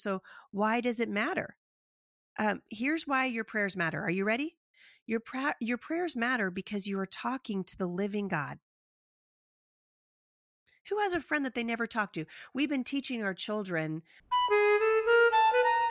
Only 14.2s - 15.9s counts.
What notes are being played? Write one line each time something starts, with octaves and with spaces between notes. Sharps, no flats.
B5
G#4
A4
A#4
A5
B4
A#5